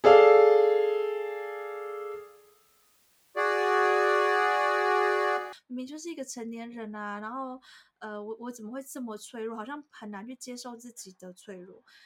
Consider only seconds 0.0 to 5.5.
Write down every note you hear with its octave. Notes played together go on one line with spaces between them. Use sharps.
G#4 A4 D5 F5
F#4 G#4 D5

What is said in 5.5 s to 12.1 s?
明明就是一个成年人啊！然后，呃，我我怎么会这么脆弱？好像很难去接受自己的脆弱。